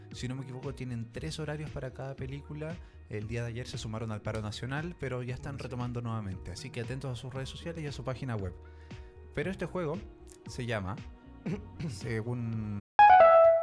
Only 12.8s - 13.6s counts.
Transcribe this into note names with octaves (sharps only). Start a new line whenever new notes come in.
G#5
F#5
E5